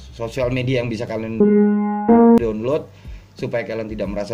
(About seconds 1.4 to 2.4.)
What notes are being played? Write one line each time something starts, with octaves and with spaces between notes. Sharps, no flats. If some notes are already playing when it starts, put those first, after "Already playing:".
Already playing: G#3
A#3